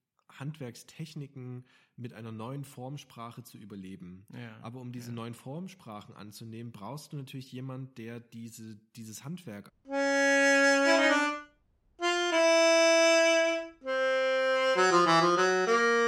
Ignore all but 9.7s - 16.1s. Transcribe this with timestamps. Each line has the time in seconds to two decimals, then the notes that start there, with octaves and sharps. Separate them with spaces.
9.88 C#4
10.87 E4
10.98 D#4
11.10 D4
12.02 F4
12.32 E4
13.84 C4
14.76 F#3
14.92 F3
15.06 E3
15.21 F3
15.37 F#3
15.67 A#3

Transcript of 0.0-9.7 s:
Handwerkstechniken mit einer neuen Formsprache zu überleben. Ja, Aber um diese neuen Formsprachen anzunehmen, brauchst du natürlich jemand, der diese, dieses Handwerk